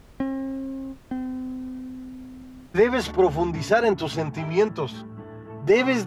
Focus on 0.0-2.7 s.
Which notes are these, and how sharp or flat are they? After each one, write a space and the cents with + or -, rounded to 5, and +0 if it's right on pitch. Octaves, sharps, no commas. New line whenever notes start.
C4 +45
C4 -35